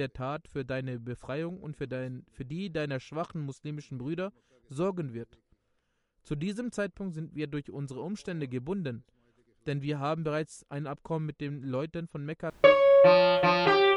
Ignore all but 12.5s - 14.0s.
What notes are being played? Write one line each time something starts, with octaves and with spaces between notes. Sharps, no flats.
C#5
F3
F3
G4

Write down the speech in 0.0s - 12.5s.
der Tat für deine Befreiung und für, dein, für die deiner schwachen muslimischen Brüder sorgen wird. Zu diesem Zeitpunkt sind wir durch unsere Umstände gebunden, denn wir haben bereits ein Abkommen mit den Leuten von Mekka